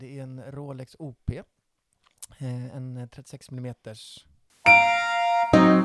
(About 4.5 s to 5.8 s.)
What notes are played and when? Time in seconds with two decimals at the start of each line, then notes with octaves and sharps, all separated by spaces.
4.66 F5 A#5 D7
5.53 F#3 C4 D#4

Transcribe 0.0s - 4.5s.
Det är en Rolex OP. Eh, en 36 mm,